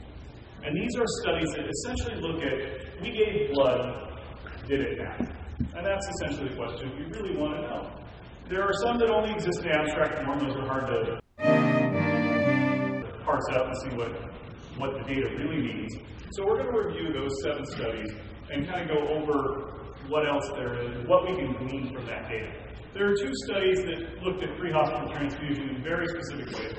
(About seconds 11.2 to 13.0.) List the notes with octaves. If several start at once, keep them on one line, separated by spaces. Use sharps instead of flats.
C3 D#3 A#3 D4 D#5
G2 D#3 A#3 D4 D5
C3 G3 D4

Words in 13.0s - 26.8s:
parse out and see what, what the data really means. So we're going to review those seven studies and kind of go over what else there is, what we can glean from that data. There are two studies that looked at pre-hospital transfusion in very specific ways.